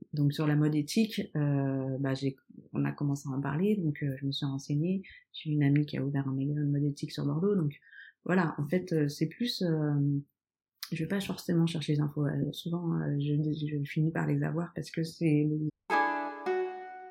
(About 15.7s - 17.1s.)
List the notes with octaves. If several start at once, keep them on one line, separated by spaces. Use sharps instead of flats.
D4 E4 G#4 A4
F#4